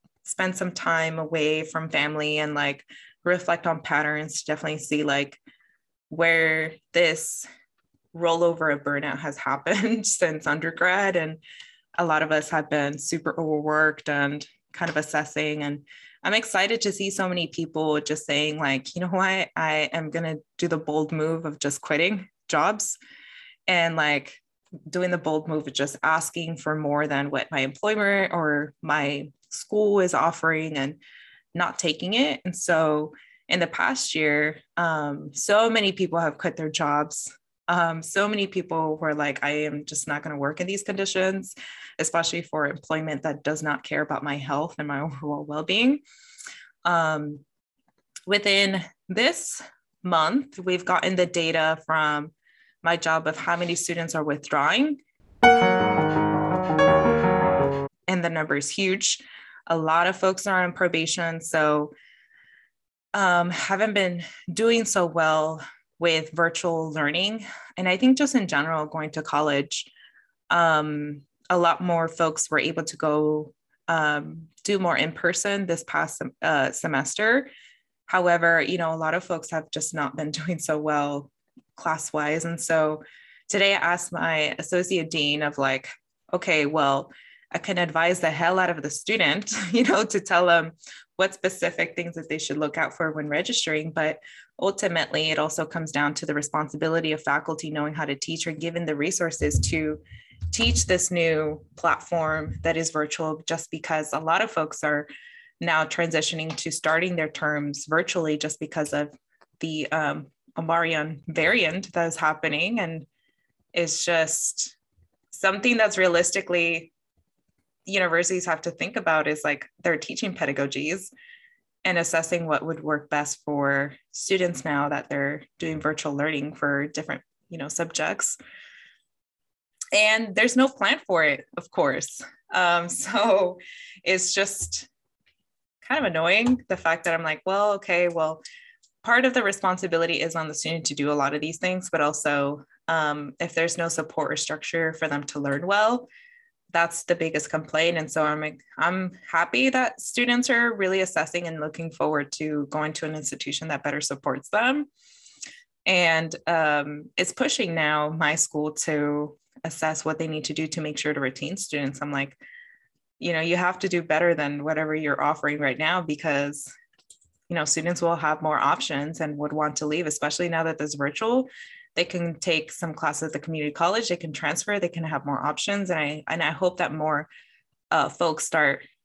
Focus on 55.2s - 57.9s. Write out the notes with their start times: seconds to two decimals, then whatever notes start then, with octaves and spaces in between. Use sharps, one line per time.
55.43 A#3 F#5
55.61 F#3
55.80 G#2
55.97 D#3
56.16 G#2
56.33 G#1
56.51 F#3
56.69 D#3
56.78 C#5
56.87 D#2
57.05 A#3
57.23 F#3
57.41 F#2
57.59 C#3